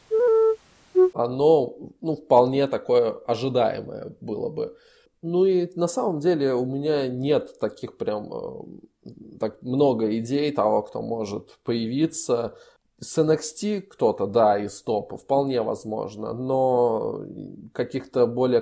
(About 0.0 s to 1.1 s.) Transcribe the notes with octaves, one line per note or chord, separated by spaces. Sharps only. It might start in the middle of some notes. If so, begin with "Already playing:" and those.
A4
B4
A4
F#4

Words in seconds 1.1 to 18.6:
оно ну, вполне такое ожидаемое было бы. Ну и на самом деле у меня нет таких прям э, так много идей того, кто может появиться. С NXT кто-то, да, из топа, вполне возможно, но каких-то более